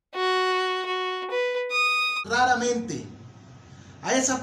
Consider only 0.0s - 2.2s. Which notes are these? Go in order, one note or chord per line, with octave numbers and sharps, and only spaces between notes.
F#4
F#4
B4
D#6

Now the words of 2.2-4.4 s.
raramente. A esa